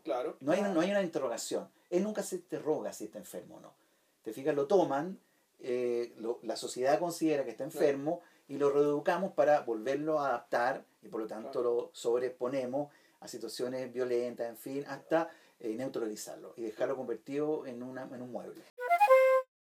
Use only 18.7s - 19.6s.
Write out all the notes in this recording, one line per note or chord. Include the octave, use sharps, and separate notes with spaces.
B4
F5
G#5
C5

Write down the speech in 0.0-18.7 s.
Claro. No hay, no hay una interrogación. Él nunca se interroga si está enfermo o no. Te fijas, lo toman, eh, lo- la sociedad considera que está enfermo y lo reeducamos para volverlo a adaptar y por lo tanto Claro. lo sobreponemos a situaciones violentas, en fin, hasta eh, neutralizarlo y dejarlo convertido en, una, en un mueble.